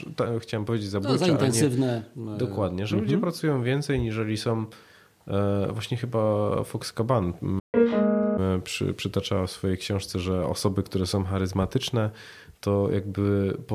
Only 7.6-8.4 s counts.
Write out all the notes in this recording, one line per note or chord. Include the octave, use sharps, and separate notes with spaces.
A#3
G#3